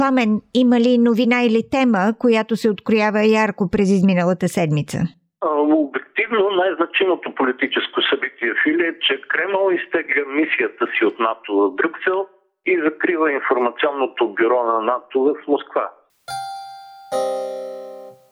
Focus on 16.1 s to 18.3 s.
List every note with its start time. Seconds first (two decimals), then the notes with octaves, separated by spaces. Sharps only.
16.28 F5 G5
17.12 G3 C4 D#5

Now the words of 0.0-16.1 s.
Пламен, има ли новина или тема, която се откроява ярко през изминалата седмица? Обективно най-значимото политическо събитие в Или е, че Кремъл изтегля мисията си от НАТО в Брюксел и закрива информационното бюро на НАТО в Москва.